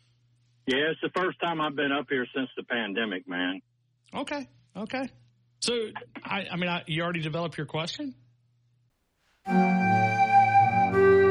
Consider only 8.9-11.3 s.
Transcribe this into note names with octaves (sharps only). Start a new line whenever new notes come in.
F#3 A#3 G5
A2
F#2 A#2
G4